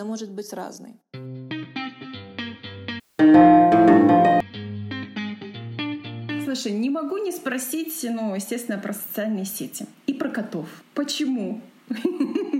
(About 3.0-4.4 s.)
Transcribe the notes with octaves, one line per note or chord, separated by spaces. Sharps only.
D#3
F3
A2
G2
F3
D#5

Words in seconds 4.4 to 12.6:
Слушай, не могу не спросить, ну, естественно, про социальные сети и про котов. Почему?